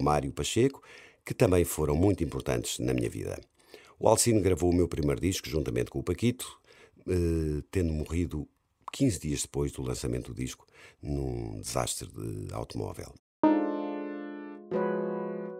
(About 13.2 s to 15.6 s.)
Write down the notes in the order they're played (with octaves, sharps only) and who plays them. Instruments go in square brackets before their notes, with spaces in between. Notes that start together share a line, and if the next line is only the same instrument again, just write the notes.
[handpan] G#3 F4 [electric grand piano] D4 A4 C5 [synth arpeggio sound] D#4
[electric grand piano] F3 G#3 [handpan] F#4 B4 C#5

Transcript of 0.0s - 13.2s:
Mário Pacheco, que também foram muito importantes na minha vida. O Alcino gravou o meu primeiro disco juntamente com o Paquito, uh, tendo morrido 15 dias depois do lançamento do disco, num desastre de automóvel.